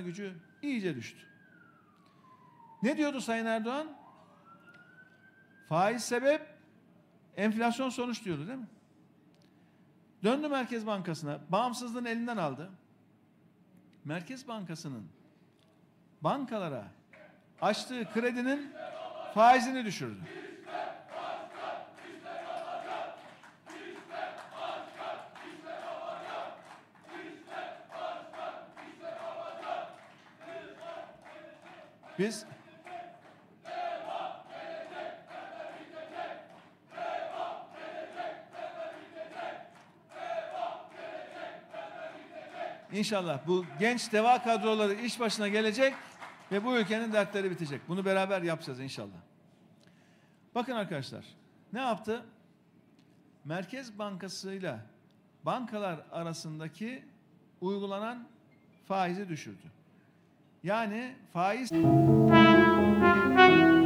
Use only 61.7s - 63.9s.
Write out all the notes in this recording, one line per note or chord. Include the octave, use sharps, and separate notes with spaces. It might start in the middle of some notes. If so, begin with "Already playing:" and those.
Already playing: E3
C#3
A3
G#3 E4
F4
G#3
G3 F4
C4
F#4
E3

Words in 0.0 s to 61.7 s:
gücü iyice düştü. Ne diyordu Sayın Erdoğan? Faiz sebep, enflasyon sonuç diyordu değil mi? Döndü Merkez Bankası'na, bağımsızlığını elinden aldı. Merkez Bankası'nın bankalara açtığı kredinin faizini düşürdü. Biz İnşallah bu genç deva kadroları iş başına gelecek ve bu ülkenin dertleri bitecek. Bunu beraber yapacağız inşallah. Bakın arkadaşlar ne yaptı? Merkez Bankası ile bankalar arasındaki uygulanan faizi düşürdü. Yani faiz